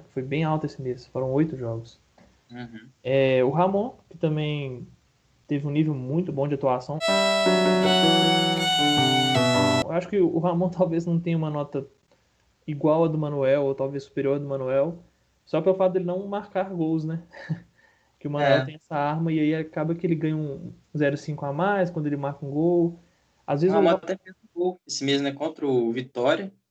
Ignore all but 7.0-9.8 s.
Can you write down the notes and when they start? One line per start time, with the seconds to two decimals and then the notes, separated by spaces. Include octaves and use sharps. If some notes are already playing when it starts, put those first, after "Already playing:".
Already playing: E5
7.08 G3
7.46 F#3
7.65 F#3
7.84 F#3 F#5
8.03 E3
8.22 E3
8.59 F#5
8.79 D3
8.97 C3
9.35 B2 E5
9.54 G2